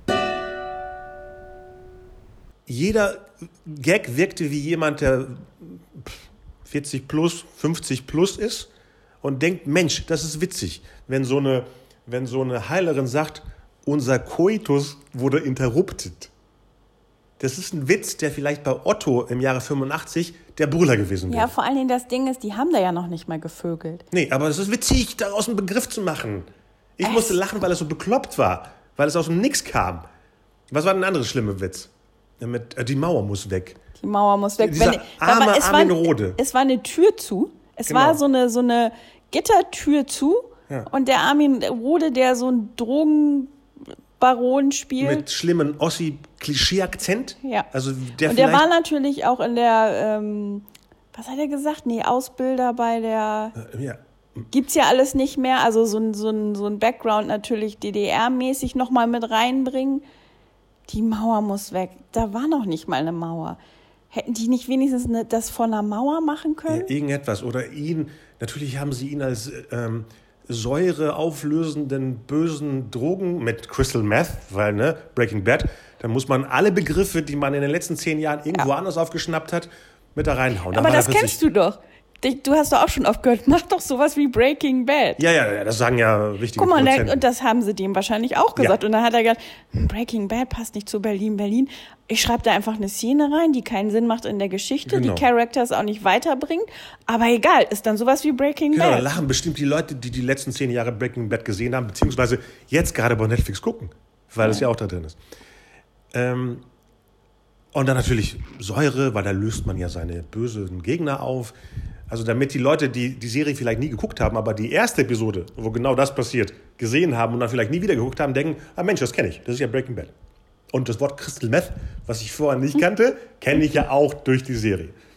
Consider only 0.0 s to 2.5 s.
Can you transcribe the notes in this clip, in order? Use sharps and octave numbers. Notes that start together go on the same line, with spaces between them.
F#4 D5 E5